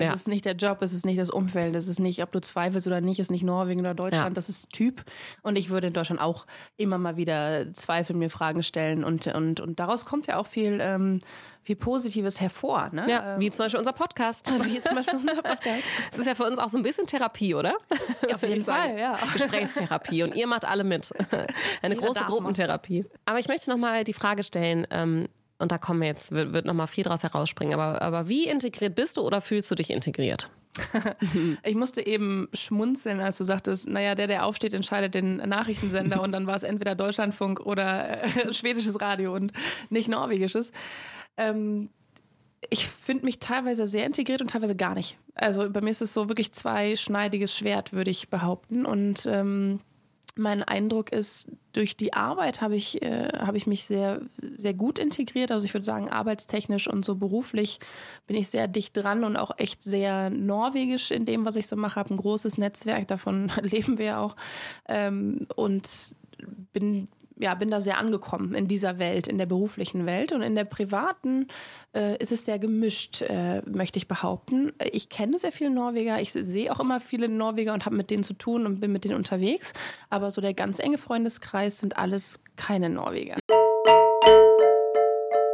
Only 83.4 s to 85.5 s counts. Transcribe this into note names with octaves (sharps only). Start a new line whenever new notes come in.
A4 E5 A#5
A4 E5 A#5
A4 E5 A#5
A4 D5 F5
A4 D5 F5
A4 D5 F5